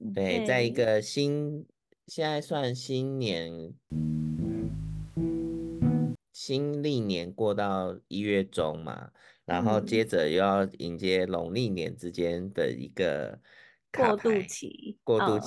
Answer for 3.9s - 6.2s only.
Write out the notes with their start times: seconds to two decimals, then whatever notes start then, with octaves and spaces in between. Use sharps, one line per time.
3.91 D#2
4.39 E2 A2
4.60 G#1
5.17 A#1 E3
5.82 A#2 D#3 B3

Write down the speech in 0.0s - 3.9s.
嗯、对，在一个新，现在算新年。